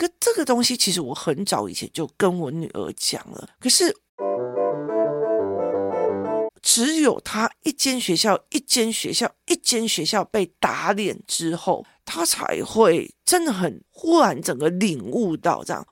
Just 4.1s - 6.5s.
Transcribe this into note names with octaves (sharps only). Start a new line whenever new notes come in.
G3 D4 F4 B4
B2
G3 D4 F4 B4
D3
A3 E4
D3
A3 E4
G2
F3 B3 D4 A4
G2
F3 B3 D4 A4
G2
D3 A3 E4 A4